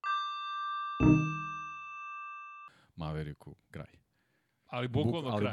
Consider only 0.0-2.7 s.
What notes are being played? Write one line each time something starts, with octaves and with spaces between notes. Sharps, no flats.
D6 G6
C2 D#3 E7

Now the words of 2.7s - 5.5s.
Maveriku, kraj. Ali bukvalno Buk, kraj.